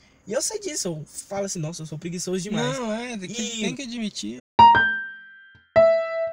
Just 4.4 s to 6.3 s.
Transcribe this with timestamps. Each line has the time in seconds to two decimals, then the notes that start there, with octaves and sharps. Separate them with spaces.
4.59 A#5
4.75 G6
5.76 E5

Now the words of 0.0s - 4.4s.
E eu sei disso, eu falo assim, nossa, eu sou preguiçoso demais. Não, é, tem que, E- tem que admitir.